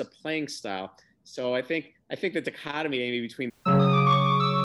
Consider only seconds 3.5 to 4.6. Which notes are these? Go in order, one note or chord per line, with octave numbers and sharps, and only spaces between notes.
C#3 F#3 E6
D#6
D6
C#6
D6
E6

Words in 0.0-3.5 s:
a playing style. So I think I think the dichotomy, Amy, between